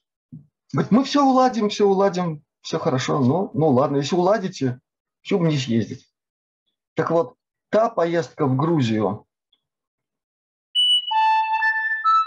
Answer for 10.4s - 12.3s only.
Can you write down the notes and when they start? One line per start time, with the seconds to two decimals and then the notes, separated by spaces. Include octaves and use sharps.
10.75 F#7
11.11 A5
11.61 A6
12.05 E6